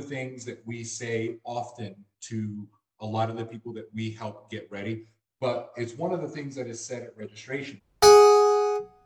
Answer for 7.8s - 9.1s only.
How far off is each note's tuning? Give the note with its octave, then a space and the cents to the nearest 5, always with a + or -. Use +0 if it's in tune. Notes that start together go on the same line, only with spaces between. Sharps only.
G#4 +0 F#5 +0